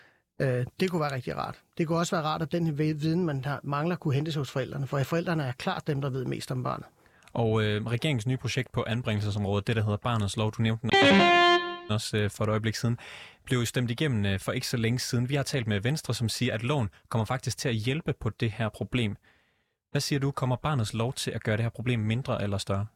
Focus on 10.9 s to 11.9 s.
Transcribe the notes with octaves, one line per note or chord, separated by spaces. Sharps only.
G4
C#4
G3
F4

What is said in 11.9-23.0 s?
også øh, for et øjeblik siden, blev jo stemt igennem øh, for ikke så længe siden. Vi har talt med Venstre, som siger, at loven kommer faktisk til at hjælpe på det her problem. Hvad siger du, kommer barnets lov til at gøre det her problem mindre eller større?